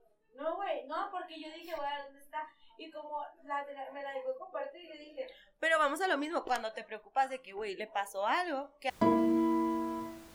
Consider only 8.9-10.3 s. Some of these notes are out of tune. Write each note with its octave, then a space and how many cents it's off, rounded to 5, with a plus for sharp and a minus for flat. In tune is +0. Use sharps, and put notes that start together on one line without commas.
A#3 +0 E4 +0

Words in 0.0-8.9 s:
No, güey, no, porque yo dije, güey, ¿dónde está? Y como la, me la dejó compartir, yo dije, Pero vamos a lo mismo, cuando te preocupas de que, güey, le pasó algo, ¿qué